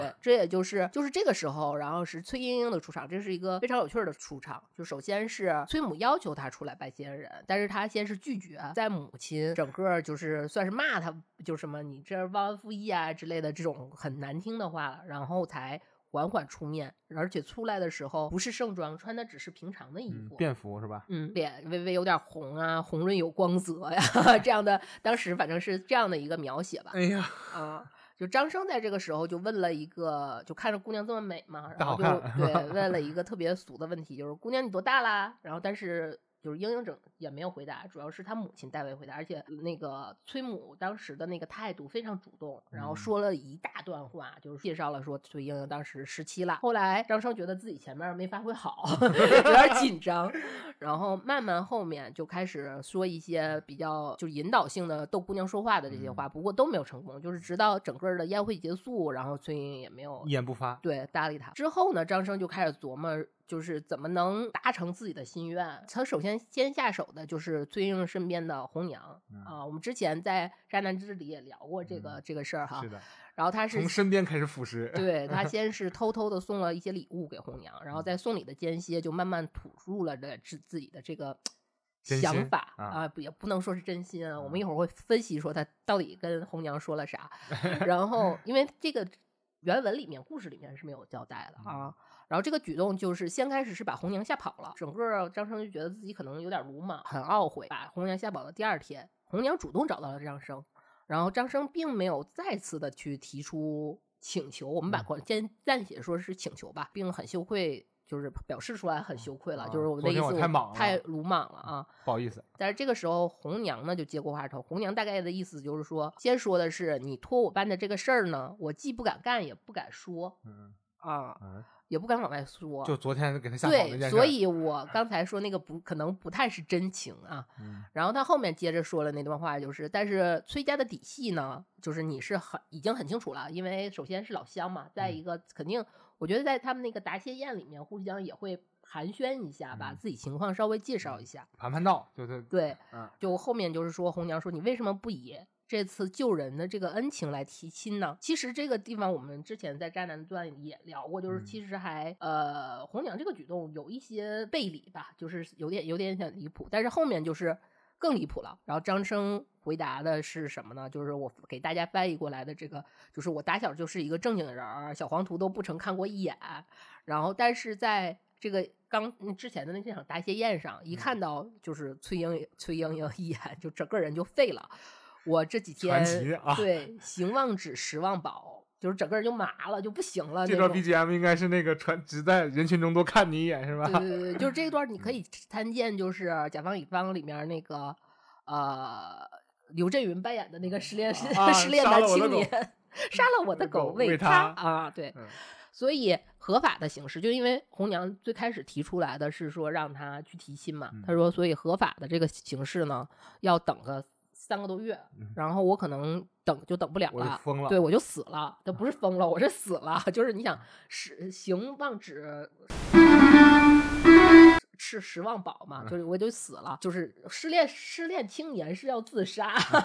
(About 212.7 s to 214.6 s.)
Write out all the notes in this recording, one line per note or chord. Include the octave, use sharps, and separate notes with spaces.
E4
D4
C#4
D4
E4
F#4
E4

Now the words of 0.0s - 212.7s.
对，这也就是就是这个时候，然后是崔莺莺的出场，这是一个非常有趣儿的出场。就首先是崔母要求他出来拜谢恩人，但是他先是拒绝，在母亲整个就是算是骂他，就什么你这忘恩负义啊之类的这种很难听的话，然后才缓缓出面，而且出来的时候不是盛装，穿的只是平常的衣嗯服。便服是吧？嗯，脸微微有点红啊，红润有光泽呀，这样的，当时反正是这样的一个描写吧。哎呀，啊，就张生在这个时候就问了一个，就看着姑娘这么美嘛，然后就对 问了一个特别俗的问题，就是姑娘你多大啦？然后但是就是英英整也没有回答，主要是他母亲代为回答，而且那个崔母当时的那个态度非常主动，然后嗯说了一大段话，就是介绍了说崔英英当时十七了。后来张生觉得自己前面没发挥好， 有点紧张，然后慢慢后面就开始说一些比较就是引导性的逗姑娘说话的这些话，不过都没有成功，就是直到整个的宴会结束，然后崔英英也没有一言不发。对搭理他。之后呢，张生就开始琢磨，就是怎么能达成自己的心愿。他首先先下手的就是崔英英身边的红娘、嗯啊，我们之前在《渣男之里》也聊过这个、这个事儿哈是。的，然后他是从身边开始腐蚀。对他 先是偷偷的送了一些礼物给红娘，然后在送礼的间歇就慢慢吐露了这自自己的这个想法啊不也不能说是真心啊。我们一会儿会分析说他到底跟红娘说了啥。然后因为这个原文里面故事里面是没有交代的啊。然后这个举动就是先开始是把红娘吓跑了，整个张生就觉得自己可能有点鲁莽，很懊悔，把红娘吓跑的第二天，红娘主动找到了张生，然后张生并没有再次的去提出请求，我们把嗯。先暂且说是请求吧，并很羞愧，就是表示出来很羞愧了，啊就是我的意思我太莽了太鲁莽了啊。不好意思，但是这个时候，红娘呢就接过话头。红娘大概的意思就是说，先说的是你托我办的这个事儿呢，我既不敢干，也不敢说嗯啊，嗯，也不敢往外说。就昨天给他吓跑那对，件事。所，以我刚才说那个不可能不太是真情啊。嗯然后他后面接着说了那段话，就是，但是崔家的底细呢，就是你是很已经很清楚了，因为首先是老乡嘛，再嗯一个肯定，我觉得在他们那个答谢宴里面，互相也会寒暄一下，把嗯自己情况稍微介绍一下。盘盘道就是对，嗯就后面就是说，红娘说你为什么不以这次救人的这个恩情来提亲呢？其实这个地方我们之前在《渣男段》也聊过，就是嗯其实还、呃，红娘这个举动有一些背离吧，就是有点有点点离谱，但是后面就是更离谱了。然后张生回答的是什么呢？就是我给大家翻译过来的这个，就是我打小就是一个正经人儿，小黄图都不曾看过一眼，然后但是在这个刚嗯之前的那场答谢宴上，一看到就是崔莺崔莺莺一眼，就整个人就废了。我这几天对行望止，食望饱，就是整个人就麻了，就不行了。这段 BGM 应该是那个传只在人群中多看你一眼是吧？对对对，就是这一段你可以参见，就是《甲方乙方》里面那个呃刘震云扮演的那个失恋失、啊失恋男青年，杀了我的狗为他他啊，对。嗯所以合法的形式，就因为红娘最开始提出来的是说让他去提亲嘛，嗯他说，所以合法的这个形式呢，要等个三个多月，然后我可能等就等不了了，疯了对我就死了，这不是疯了，我是死了， 就是你想实行望止，